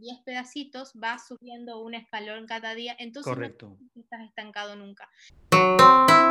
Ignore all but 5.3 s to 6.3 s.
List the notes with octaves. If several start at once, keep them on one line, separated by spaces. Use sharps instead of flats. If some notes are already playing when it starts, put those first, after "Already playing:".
F#3
C4
E4